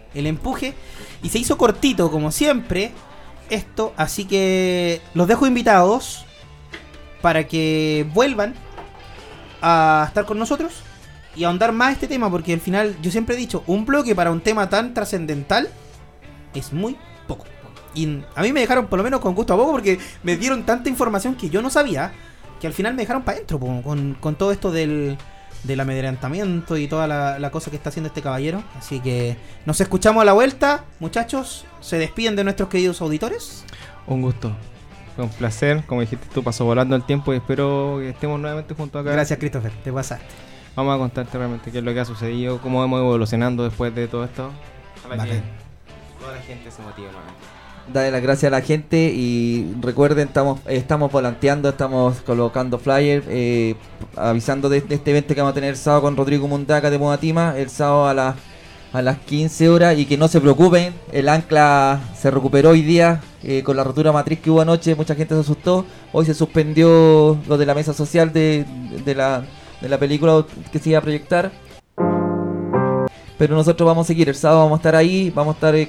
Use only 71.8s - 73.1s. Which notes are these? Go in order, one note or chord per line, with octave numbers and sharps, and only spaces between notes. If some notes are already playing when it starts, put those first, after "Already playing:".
G2 F3 G#3
C3 G3 C4 G4 C5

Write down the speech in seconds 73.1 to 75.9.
Pero nosotros vamos a seguir, el sábado vamos a estar ahí, vamos a estar eh,